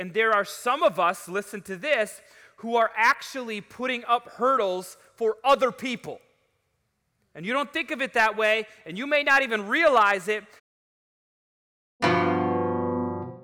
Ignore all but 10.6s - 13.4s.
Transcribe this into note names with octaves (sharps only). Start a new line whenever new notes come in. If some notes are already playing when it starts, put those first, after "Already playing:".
G2 B2 F3 B3